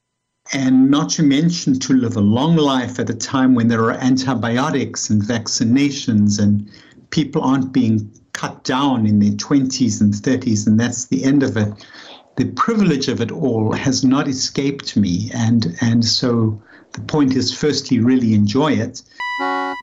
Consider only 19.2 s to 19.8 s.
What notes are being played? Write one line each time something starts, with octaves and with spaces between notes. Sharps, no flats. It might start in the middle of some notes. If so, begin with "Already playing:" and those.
Already playing: B5
C#4 F#4